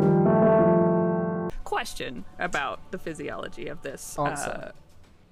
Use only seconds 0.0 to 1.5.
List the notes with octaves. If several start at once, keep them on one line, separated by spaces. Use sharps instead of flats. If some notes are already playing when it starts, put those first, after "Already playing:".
Already playing: D#3 F3 G3
A3
A3
F3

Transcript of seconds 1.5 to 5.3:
question about the physiology of this. Answer. Uh,